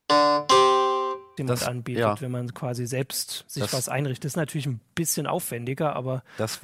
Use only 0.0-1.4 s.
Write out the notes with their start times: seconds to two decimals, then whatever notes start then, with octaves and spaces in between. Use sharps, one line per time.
0.10 D3
0.50 C4 G4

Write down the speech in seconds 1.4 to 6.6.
jemand Das- anbietet, ja. wenn man quasi selbst sich Das- was einrichtet, ist natürlich ein bisschen aufwendiger, aber das